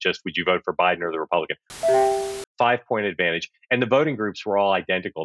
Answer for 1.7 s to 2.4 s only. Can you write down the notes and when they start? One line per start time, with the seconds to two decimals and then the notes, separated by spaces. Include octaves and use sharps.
1.83 E5
1.88 G4
1.94 G5